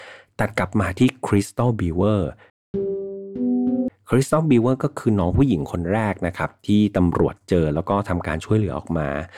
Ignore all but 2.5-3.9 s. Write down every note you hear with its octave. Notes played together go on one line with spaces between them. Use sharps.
G3
B3
C4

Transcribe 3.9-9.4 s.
คริสตัลบีเวอร์ก็คือน้องผู้หญิงคนแรกนะครับ ที่ตำรวจเจอแล้วก็ทำการช่วยเหลือออกมา